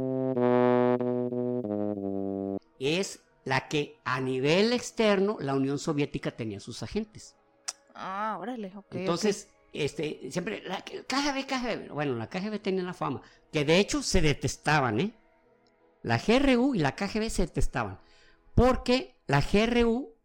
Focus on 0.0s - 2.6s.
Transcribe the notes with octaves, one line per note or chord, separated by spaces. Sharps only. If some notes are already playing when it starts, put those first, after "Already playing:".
Already playing: C3
B2
B2
B2
G#2
G2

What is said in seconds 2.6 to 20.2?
es la que a nivel externo la Unión Soviética tenía sus agentes. Ah, órale, ok. Entonces, este, siempre, la KGB, KGB, bueno, la KGB tenía la fama, que de hecho se detestaban, ¿eh? La GRU y la KGB se detestaban, porque la GRU